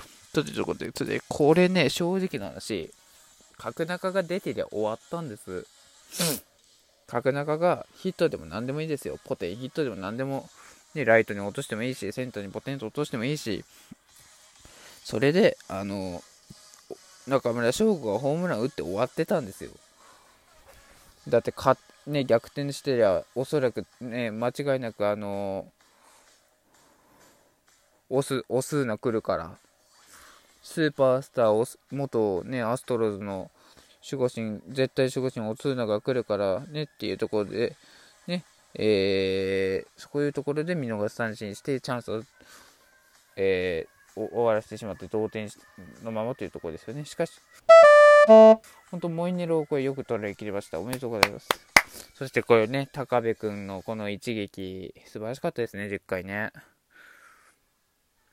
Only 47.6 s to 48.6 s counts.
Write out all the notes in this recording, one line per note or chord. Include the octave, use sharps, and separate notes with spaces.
E5
D5
A3